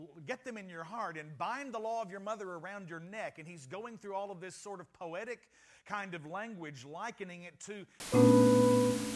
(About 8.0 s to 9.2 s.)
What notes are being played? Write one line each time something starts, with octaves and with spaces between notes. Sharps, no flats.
A#2 A3 B3 C#4 D4 B4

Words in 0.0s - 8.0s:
get them in your heart and bind the law of your mother around your neck. And he's going through all of this sort of poetic kind of language, likening it to